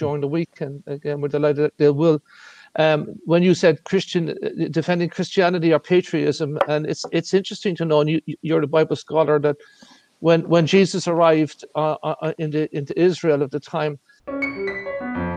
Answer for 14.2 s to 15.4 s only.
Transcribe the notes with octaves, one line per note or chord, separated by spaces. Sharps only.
C#4
C#7
G3
B6
C#5
B3
F2